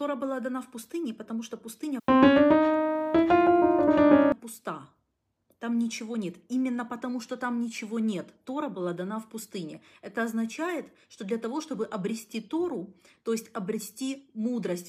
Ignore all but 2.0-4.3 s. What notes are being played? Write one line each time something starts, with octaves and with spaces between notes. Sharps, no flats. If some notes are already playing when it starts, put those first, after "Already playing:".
C4
C#4
D4
D#4
E4
F4
F4
D#4
D4
D#4
D4
C#4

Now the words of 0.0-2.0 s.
Тора была дана в пустыне, потому что пустыня